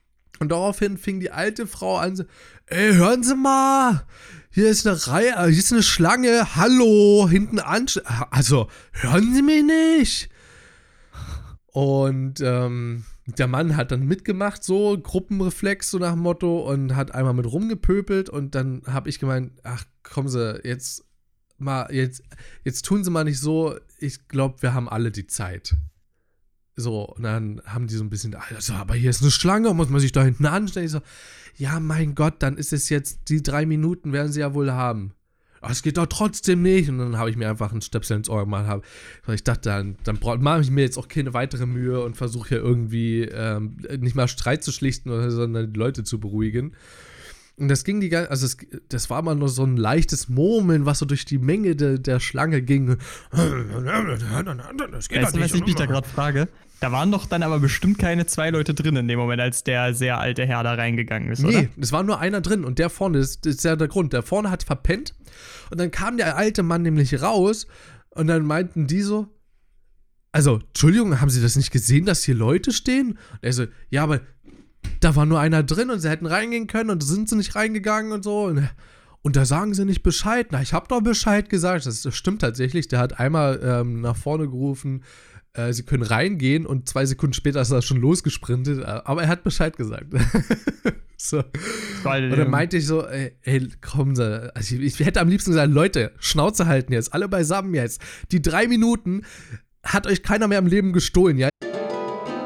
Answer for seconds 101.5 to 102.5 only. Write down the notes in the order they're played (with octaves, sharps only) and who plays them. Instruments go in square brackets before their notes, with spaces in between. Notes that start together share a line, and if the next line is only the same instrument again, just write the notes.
[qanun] G#3 F4 D5
G3 A3 G#4
B4 E5
G#3
B3 C4 D#4 F4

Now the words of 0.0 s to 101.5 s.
Und daraufhin fing die alte Frau an, ey, hören Sie mal, hier ist eine Reihe, äh, hier ist eine Schlange, hallo, hinten an, also, hören Sie mich nicht? Und ähm, der Mann hat dann mitgemacht, so Gruppenreflex, so nach dem Motto, und hat einmal mit rumgepöpelt und dann habe ich gemeint, ach, kommen Sie, jetzt mal, jetzt, jetzt tun Sie mal nicht so, ich glaube, wir haben alle die Zeit. So, und dann haben die so ein bisschen, also, aber hier ist eine Schlange, muss man sich da hinten anstellen. Ich so, ja, mein Gott, dann ist es jetzt, die drei Minuten werden sie ja wohl haben. Aber es geht doch trotzdem nicht. Und dann habe ich mir einfach einen Stöpsel ins Ohr gemacht. weil ich dachte, dann, dann mache ich mir jetzt auch keine weitere Mühe und versuche hier irgendwie ähm, nicht mal Streit zu schlichten, sondern die Leute zu beruhigen. Und das ging die ganze, also es, das war mal nur so ein leichtes Murmeln, was so durch die Menge de, der Schlange ging. Das geht weißt du, was ich mich da gerade frage? Da waren doch dann aber bestimmt keine zwei Leute drin in dem Moment, als der sehr alte Herr da reingegangen ist, oder? Nee, es war nur einer drin und der vorne, das, das ist ja der Grund. Der vorne hat verpennt und dann kam der alte Mann nämlich raus und dann meinten die so, also, Entschuldigung, haben Sie das nicht gesehen, dass hier Leute stehen? Und er so, ja, aber da war nur einer drin und sie hätten reingehen können und sind sie nicht reingegangen und so. Und, und da sagen sie nicht Bescheid. Na, ich habe doch Bescheid gesagt. Das, das, stimmt tatsächlich. Der hat einmal ähm, nach vorne gerufen, äh, sie können reingehen und zwei Sekunden später ist er schon losgesprintet, aber er hat Bescheid gesagt. so. und dann meinte ich so, ey, ey kommen Sie, also ich, ich, hätte am liebsten gesagt, Leute, Schnauze halten jetzt, alle beisammen jetzt. Die drei Minuten hat euch keiner mehr im Leben gestohlen, ja?